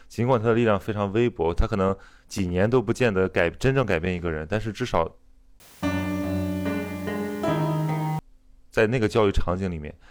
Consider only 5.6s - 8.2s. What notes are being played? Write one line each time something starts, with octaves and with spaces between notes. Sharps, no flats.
F#2 D4
F#2
G#3 D4
G#3
E4
D#3 D#4
D#3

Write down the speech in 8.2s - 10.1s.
在那个教育场景里面，